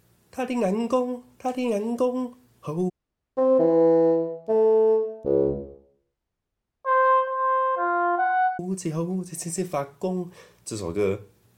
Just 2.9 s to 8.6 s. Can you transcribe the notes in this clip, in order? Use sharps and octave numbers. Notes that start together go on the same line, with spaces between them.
C4
E3
A3
C#2
C5
C5
F4
F#5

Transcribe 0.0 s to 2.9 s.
他的眼光，他的眼光，好